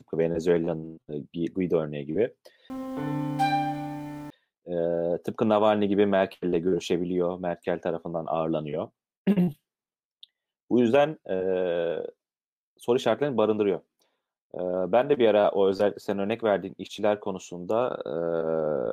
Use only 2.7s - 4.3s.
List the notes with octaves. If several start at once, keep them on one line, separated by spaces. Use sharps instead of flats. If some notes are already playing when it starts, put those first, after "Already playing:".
Already playing: C4
D3
D4 G5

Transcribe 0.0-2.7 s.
Tıpkı Venezuela'nın e, Guido örneği gibi.